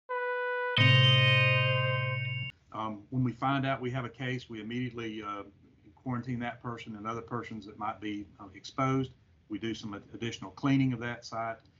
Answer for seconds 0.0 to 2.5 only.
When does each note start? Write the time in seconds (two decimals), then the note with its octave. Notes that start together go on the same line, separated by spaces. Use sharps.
0.10 B4
0.78 A2 C3 C5 D#5 C#7 F7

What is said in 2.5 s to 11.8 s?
um, when we find out we have a case, we immediately uh, quarantine that person and other persons that might be uh, exposed. We do some additional cleaning of that site,